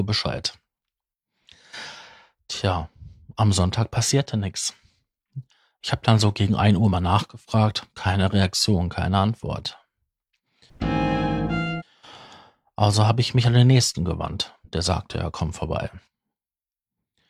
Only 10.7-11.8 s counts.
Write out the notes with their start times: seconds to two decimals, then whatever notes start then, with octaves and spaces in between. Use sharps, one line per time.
10.81 A1 G2 D#3 C4 G#5
11.50 E3 F5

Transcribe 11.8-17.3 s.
Also habe ich mich an den nächsten gewandt. Der sagte, er kommt vorbei.